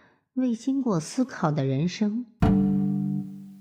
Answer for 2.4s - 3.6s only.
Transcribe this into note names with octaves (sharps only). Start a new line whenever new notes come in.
D3 G3